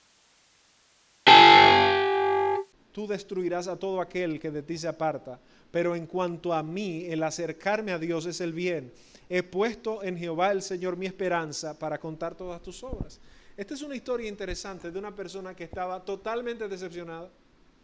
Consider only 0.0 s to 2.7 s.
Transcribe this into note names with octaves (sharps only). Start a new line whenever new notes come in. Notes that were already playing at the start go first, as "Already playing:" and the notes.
G4 G#5 A5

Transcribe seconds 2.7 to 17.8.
Tú destruirás a todo aquel que de ti se aparta. Pero en cuanto a mí, el acercarme a Dios es el bien. He puesto en Jehová el Señor mi esperanza para contar todas tus obras. Esta es una historia interesante de una persona que estaba totalmente decepcionada,